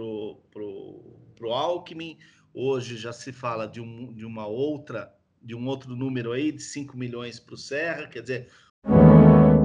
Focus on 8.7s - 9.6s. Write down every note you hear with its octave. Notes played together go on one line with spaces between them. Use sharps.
D#2 E3 G#3 A3 B3 C#4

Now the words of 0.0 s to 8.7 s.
o pro, pro Alckmin, hoje já se fala de, um, de uma outra, de um outro número aí, de 5 milhões para o Serra, quer dizer,